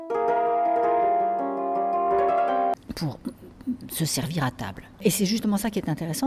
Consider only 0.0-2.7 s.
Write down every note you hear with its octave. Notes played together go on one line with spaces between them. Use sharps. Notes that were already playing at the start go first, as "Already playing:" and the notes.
Already playing: E4
A#3 G#4 A#4
E4 A#4
A#3
E4
A#4
F4 G#4
G3
G3
C#4
F4
G3
F4
G3
C#5
G3 E5
F5
C4 G5